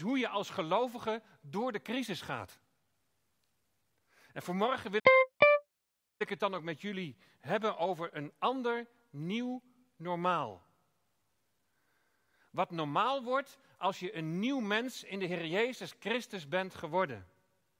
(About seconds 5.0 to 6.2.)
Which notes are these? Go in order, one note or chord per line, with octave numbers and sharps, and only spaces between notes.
C5
D5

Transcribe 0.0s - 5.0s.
hoe je als gelovige door de crisis gaat. En vanmorgen wil